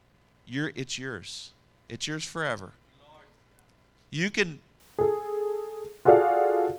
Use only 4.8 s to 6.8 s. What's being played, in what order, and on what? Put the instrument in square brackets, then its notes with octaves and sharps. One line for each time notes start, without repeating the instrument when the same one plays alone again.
[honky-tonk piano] G#4 A4
F4 F#4 G#4 A4 D5 F5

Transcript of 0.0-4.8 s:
You're, it's yours. It's yours forever. You can